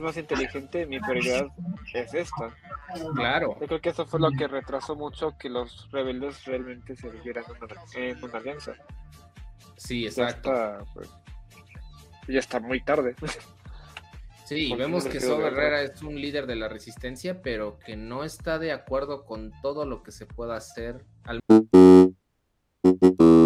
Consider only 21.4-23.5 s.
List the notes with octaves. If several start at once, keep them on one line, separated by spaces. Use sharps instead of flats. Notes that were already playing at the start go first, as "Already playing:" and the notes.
A2
F#2
F#2
F#2
E2